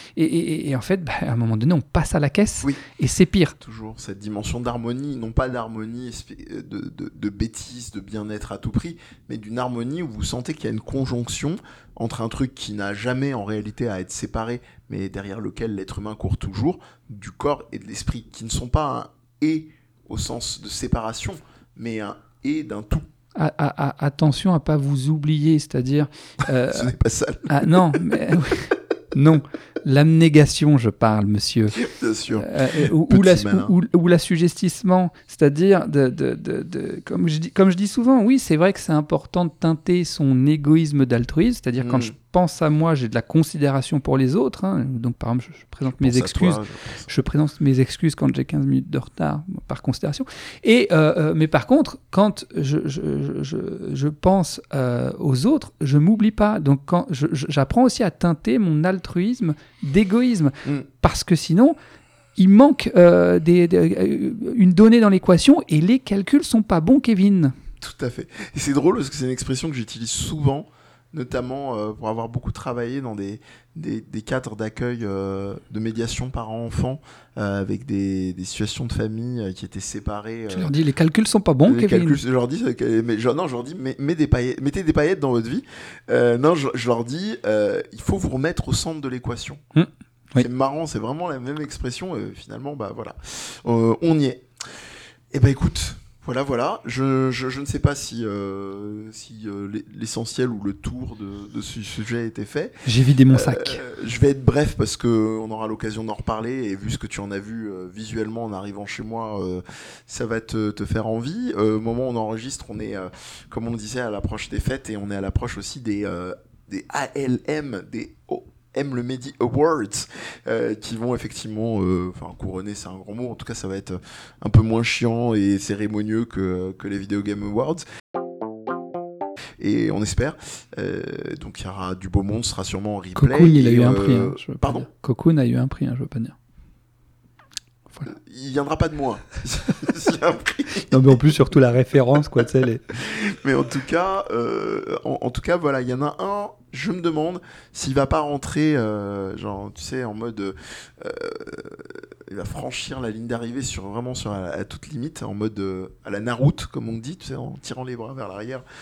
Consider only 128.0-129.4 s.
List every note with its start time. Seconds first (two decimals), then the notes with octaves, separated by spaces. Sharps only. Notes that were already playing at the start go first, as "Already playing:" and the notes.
128.14 F3 C4 G4
128.41 A2
128.67 F3 C4 G4
128.94 F3
129.21 D4 G4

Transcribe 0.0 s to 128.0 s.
et, en fait bah, à un moment donné on passe à la caisse et c'est pire. Toujours cette dimension d'harmonie non pas d'harmonie de, de, de bêtise de bien-être à tout prix mais d'une harmonie où vous sentez qu'il y a une conjonction entre un truc qui n'a jamais en réalité à être séparé, mais derrière lequel l'être humain court toujours, du corps et de l'esprit, qui ne sont pas un et au sens de séparation, mais un et d'un tout. a- a- attention à pas vous oublier, c'est-à-dire euh, Ce n'est pas ça, ah, non, mais, non, l'abnégation, je parle, monsieur. bien sûr. Euh, ou, Petit ou la, ou, ou c'est-à-dire, de, de, de, de- comme, je dis, comme je dis souvent, oui, c'est vrai que c'est important de teinter son égoïsme d'altruisme, c'est-à-dire quand Mm. je pense à moi, j'ai de la considération pour les autres, hein. donc par exemple, je, je présente mes excuses, toi, je présente mes excuses quand j'ai 15 minutes de retard, par considération. Et, euh, euh, mais par contre, quand je, pense euh, aux autres, je m'oublie pas. Donc quand j'apprends aussi à teinter mon altruisme d'égoïsme. Mm. Parce que sinon, il manque euh, des, des- une donnée dans l'équation et les calculs sont pas bons, Kevin. Tout à fait. Et c'est drôle parce que c'est une expression que j'utilise souvent, notamment euh, pour avoir beaucoup travaillé dans des, des, des cadres d'accueil euh, de médiation parents-enfants euh, avec des, des situations de famille qui étaient séparées. Je leur dis, les calculs sont pas bons, les Kevin. calculs, je leur dis, mais, je- non, je leur dis, mais, mais des paillettes- mettez des paillettes dans votre vie. Non, je, je leur dis, il faut vous remettre au centre de l'équation. Oui. C'est marrant, c'est vraiment la même expression. finalement, bah voilà, on y est. Eh ben écoute, voilà, voilà. Je, je, je ne sais pas si, euh, si euh, l'e- l'essentiel ou le tour de, de ce sujet a été fait. J'ai vidé mon sac. Euh, je vais être bref parce que on aura l'occasion d'en reparler et vu ce que tu en as vu visuellement en arrivant chez moi, ça va te, te faire envie. Au moment où on enregistre, on est, comme on le disait, à l'approche des fêtes et on est à l'approche aussi des, des ALM, des OM le Medi Awards, euh, qui vont effectivement, euh, enfin couronner, c'est un grand mot. En tout cas, ça va être un peu moins chiant et cérémonieux que, que les Video Game Awards